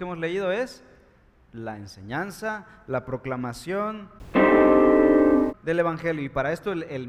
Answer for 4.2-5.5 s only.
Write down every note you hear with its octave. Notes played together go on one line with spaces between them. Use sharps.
C4 D4 D#4 G4 A4 C5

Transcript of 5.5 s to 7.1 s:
del Evangelio. Y para esto el,